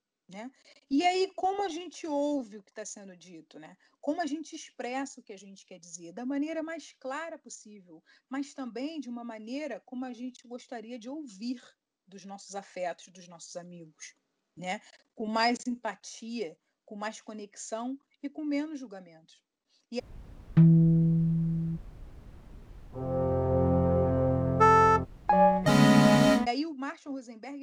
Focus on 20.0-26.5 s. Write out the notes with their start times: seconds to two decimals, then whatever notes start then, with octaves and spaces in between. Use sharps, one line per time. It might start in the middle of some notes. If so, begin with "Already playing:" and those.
20.57 E3
22.95 F2 C3
24.60 A4
25.29 F#3 D5 G#5
25.66 D3 G#3 A3 B3 C#4 D#5